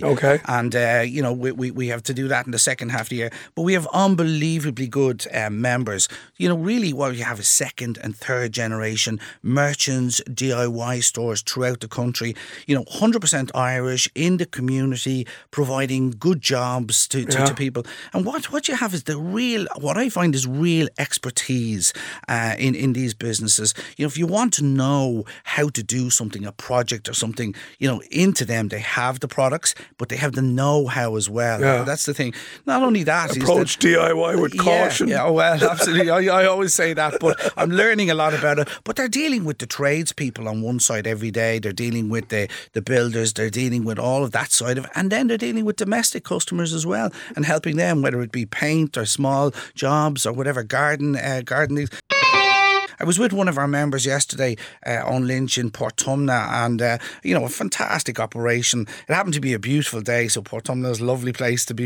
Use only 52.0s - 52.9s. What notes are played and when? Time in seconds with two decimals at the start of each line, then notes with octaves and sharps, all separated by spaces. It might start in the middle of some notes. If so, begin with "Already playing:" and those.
52.12 C#5
52.23 C5
52.34 G4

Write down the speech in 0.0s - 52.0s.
Okay. And, uh, you know, we, we, we have to do that in the second half of the year. But we have unbelievably good um, members. You know, really what you have is second and third generation merchants, DIY stores throughout the country. You know, 100% Irish in the community, providing good jobs to, to, Yeah. to people. And what, what you have is the real, what I find is real expertise uh, in, in these businesses. You know, if you want to know how to do something, a project or something, you know, into them, they have the products, but they have the know how as well. Yeah. That's the thing. Not only that, is that- Approach DIY with caution. yeah, yeah, well, absolutely. I, I always say that, but I'm learning a lot about it. But they're dealing with the tradespeople on one side every day. They're dealing with the, the builders. They're dealing with all of that side of it. And then they're dealing with domestic customers as well and helping them, whether it be paint or small jobs or whatever, garden, uh, gardening.